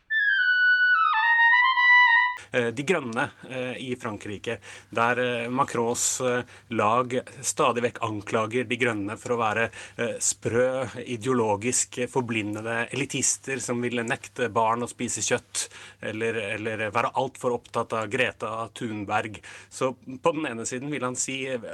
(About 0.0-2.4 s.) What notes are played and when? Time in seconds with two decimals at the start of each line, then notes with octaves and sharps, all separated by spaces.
0.10 A6
0.20 G#6
0.29 G6
0.38 F#6
0.95 E6
1.04 D#6
1.13 A5
1.23 A#5
1.37 A#5
1.51 B5
1.63 C6
1.75 B5
2.07 A#5
2.16 B5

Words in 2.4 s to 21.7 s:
eh, De grønne eh, i Frankrike, der eh, Macrons lag stadig vekk anklager De grønne for å være sprø, ideologisk forblindede elitister som ville nekte barn å spise kjøtt, eller, eller være altfor opptatt av Greta Thunberg. Så på den ene siden vil han si